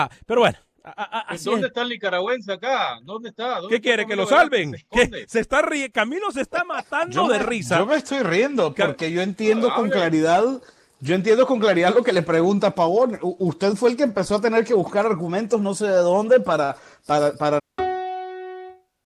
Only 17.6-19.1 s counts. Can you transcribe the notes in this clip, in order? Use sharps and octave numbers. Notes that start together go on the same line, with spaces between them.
F#4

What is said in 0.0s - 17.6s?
a- pero bueno, a- a- a- así ¿Dónde es. está el nicaragüense acá? ¿Dónde está? ¿Dónde ¿Qué está quiere? ¿Que lo salven? Se ¿Qué? esconde. Se está ri- Camilo se está matando de me, risa. yo me estoy riendo porque yo entiendo con claridad, yo entiendo con claridad lo que le pregunta Pavón. U- usted fue el que empezó a tener que buscar argumentos no sé de dónde para, para, para